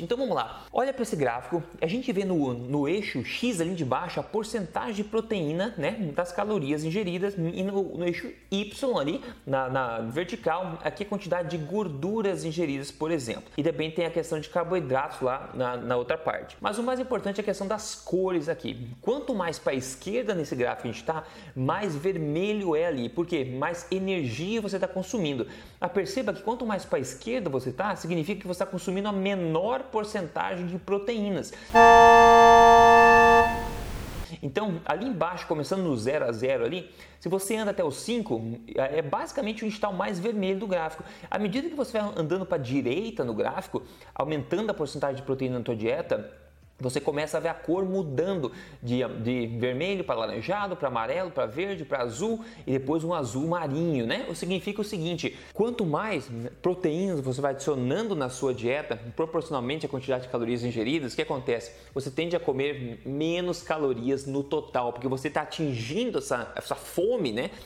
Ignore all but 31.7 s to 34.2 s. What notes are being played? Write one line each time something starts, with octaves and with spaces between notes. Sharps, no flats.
A#3 A5